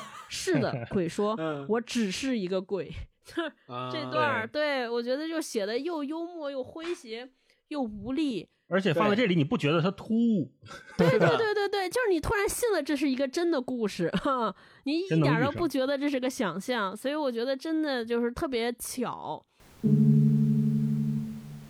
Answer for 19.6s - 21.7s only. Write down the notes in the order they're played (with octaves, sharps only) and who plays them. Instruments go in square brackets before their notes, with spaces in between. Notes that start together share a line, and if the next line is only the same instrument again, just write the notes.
[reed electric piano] D3 G#3 A3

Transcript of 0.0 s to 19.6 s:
“是的。”鬼说：“我只是一个鬼。”这段儿，对我觉得就写的又幽默又诙谐又无力，而且放在这里你不觉得它突兀？对对对对对，就是你突然信了这是一个真的故事，哈，你一点都不觉得这是个想象，所以我觉得真的就是特别巧。